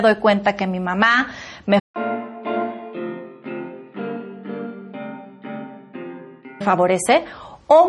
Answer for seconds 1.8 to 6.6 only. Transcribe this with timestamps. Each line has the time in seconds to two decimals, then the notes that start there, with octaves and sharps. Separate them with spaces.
1.96 A#2 A3 D4 F4
2.45 A#2 A3 D4 F4
2.95 D2 C3 F3
3.44 D2 C3 F3
3.94 G2 D3 G3 A#3
4.45 G2 D3 G3 A#3
4.94 D2 C3 G3
5.44 D2 C3 G3
5.94 E2 C3 F3
6.45 C3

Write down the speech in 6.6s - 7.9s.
favorece, o